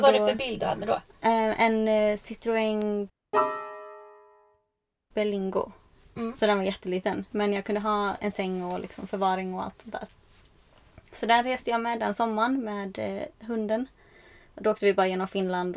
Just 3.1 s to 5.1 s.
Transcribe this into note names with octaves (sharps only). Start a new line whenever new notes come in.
G#4 D#5 A5 B5 D6 E6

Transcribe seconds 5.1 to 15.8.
Berlingo. Mm. Så den var jätteliten. Men jag kunde ha en säng och liksom förvaring och allt sånt där. Så där reste jag med den sommaren med eh, hunden. Då åkte vi bara genom Finland